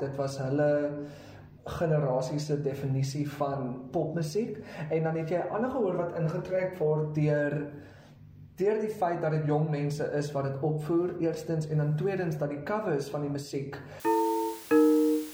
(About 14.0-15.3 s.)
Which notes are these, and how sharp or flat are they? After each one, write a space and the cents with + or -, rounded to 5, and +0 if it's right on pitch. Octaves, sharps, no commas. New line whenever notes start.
E4 +20 A4 +0 A#5 -45
D#4 -30 A#4 +0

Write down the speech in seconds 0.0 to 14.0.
Dit was hulle generasie se definisie van popmusiek en dan het jy 'n ander gehoor wat ingetrek word deur deur die feit dat dit jong mense is wat dit opvoer eerstens en dan tweedens dat die covers van die musiek